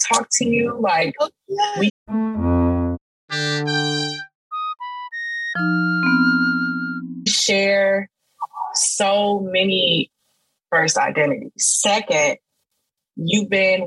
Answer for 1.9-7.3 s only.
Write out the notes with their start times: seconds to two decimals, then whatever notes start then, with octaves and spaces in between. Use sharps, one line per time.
2.09 A3
2.40 F2
3.31 D3 D4 G4
3.67 G5
4.52 D#6
4.80 B5
5.12 A#6
5.55 F3 D#4 F6
6.03 B3 C4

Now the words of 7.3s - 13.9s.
share so many first identities. Second, you've been